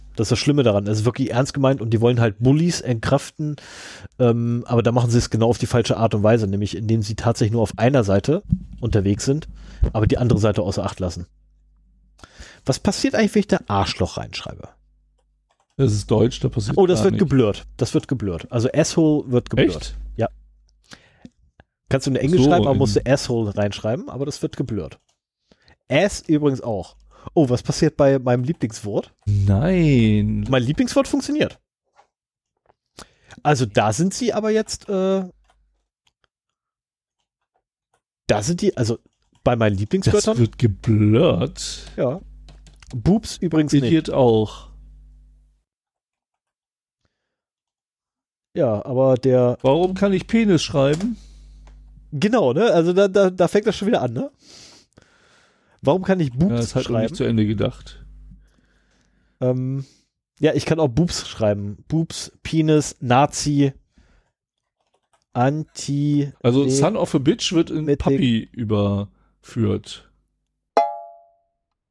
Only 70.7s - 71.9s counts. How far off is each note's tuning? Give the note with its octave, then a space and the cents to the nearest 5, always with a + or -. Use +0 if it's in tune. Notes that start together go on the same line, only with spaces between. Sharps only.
D5 +0 F5 -40 G#5 +0